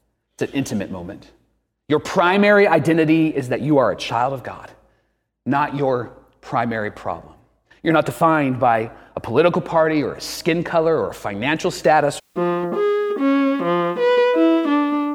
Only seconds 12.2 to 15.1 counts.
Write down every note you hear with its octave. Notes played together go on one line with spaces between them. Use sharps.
F3
G#4
C#4
F3
B4
E4
D4